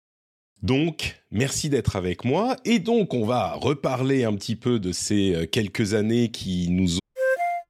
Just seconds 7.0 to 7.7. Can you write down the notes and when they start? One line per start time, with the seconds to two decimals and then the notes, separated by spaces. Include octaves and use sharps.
7.17 C5
7.38 F5